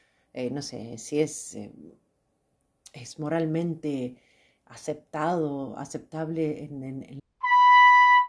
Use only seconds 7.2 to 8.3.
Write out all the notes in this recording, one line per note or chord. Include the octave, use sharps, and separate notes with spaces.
B5